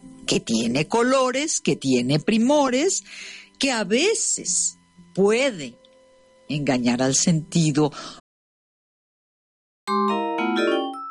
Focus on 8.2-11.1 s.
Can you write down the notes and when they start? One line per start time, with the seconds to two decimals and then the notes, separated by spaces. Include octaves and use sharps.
9.87 G#3 G4 C6 D6
10.08 E4 A#4 D#5 F5 A#5
10.38 A3 B3 E4 F4 F#5
10.56 E4 F4 G4 A4 D5 D#5
10.67 C#4 G5
10.94 E6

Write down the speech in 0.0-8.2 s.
que tiene colores, que tiene primores, que a veces puede engañar al sentido